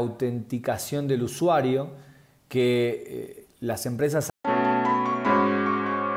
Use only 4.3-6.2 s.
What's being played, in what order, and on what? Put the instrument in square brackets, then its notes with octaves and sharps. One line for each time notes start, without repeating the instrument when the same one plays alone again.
[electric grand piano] B2 A3 C#4 [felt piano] A5
[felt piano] A5
B5
C#6
[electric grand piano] G#2 G#3 C#4 F#4 [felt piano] B5
[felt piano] C#6
C#6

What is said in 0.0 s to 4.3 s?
autenticación del usuario, que eh, las empresas